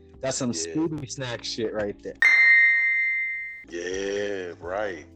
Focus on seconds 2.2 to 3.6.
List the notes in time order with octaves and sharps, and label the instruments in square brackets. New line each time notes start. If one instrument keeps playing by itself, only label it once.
[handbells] A#6 C7